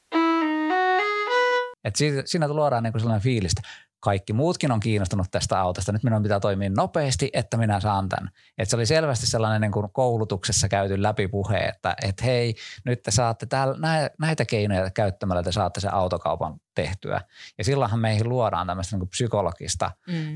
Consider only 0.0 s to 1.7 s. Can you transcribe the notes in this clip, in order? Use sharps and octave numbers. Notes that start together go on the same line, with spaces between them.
E4
D#4
F#4
G#4
B4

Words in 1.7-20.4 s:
Että siinä, luodaan niin kuin sellainen fiilis, että kaikki muutkin on kiinnostunut tästä autosta. Nyt minun pitää toimia nopeasti, että minä saan tämän. Että se oli selvästi sellainen niin kuin koulutuksessa käyty läpi puhe, että, että hei, nyt te saatte täällä, näitä keinoja käyttämällä te saatte sen autokaupan tehtyä. Ja silloinhan meihin luodaan tämmöistä niin kuin psykologista mm.